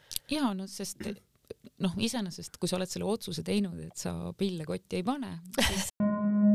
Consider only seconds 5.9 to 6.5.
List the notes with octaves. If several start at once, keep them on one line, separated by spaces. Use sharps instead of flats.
G#3